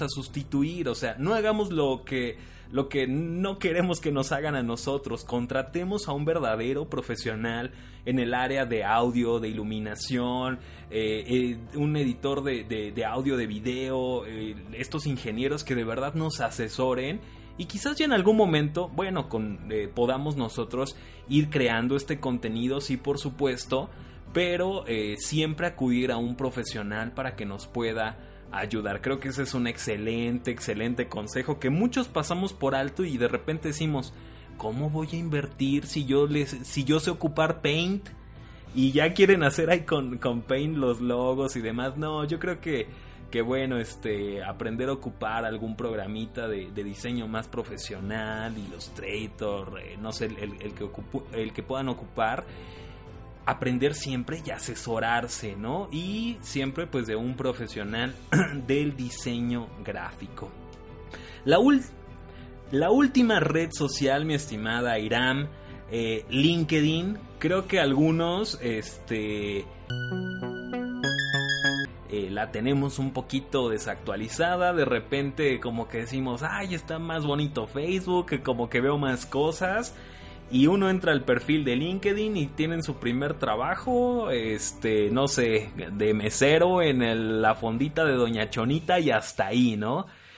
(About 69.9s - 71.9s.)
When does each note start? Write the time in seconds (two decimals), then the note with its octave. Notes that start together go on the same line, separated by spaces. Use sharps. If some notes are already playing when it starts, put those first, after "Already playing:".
Already playing: B2 F#6
70.11 F#3
70.42 B2
70.73 B3
71.03 C#3 G#6
71.18 A6
71.33 C#3 A6
71.49 G#6
71.64 C#3 G#6